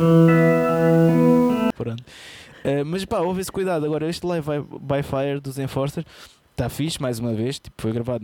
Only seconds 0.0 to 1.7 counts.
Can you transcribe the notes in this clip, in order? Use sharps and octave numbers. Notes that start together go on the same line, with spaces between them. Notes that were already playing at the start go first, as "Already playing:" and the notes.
Already playing: E3
B3 E5
E3
B3
A3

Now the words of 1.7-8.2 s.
Pronto. Eh, mas pá, houve esse cuidado. Agora, este Live by- by Fire dos Enforcers está fixe, mais uma vez. Tipo, foi gravado